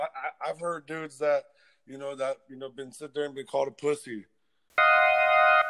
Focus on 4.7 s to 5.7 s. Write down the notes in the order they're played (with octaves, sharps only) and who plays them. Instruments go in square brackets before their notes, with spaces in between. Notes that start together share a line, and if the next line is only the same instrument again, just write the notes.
[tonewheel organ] D#5 F5 F#5 C6 D#6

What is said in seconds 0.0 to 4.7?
I- I've heard dudes that you know that you know been sit there and been called a pussy